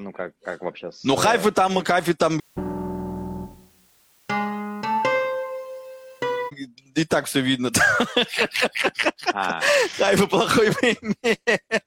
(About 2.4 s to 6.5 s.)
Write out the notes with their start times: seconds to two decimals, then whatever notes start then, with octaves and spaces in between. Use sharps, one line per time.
2.57 E1 F#3 D4
4.29 G#3
4.83 A3
5.05 C5
6.22 B4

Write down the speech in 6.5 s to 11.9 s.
и так все видно. А, Хайфа плохой пример.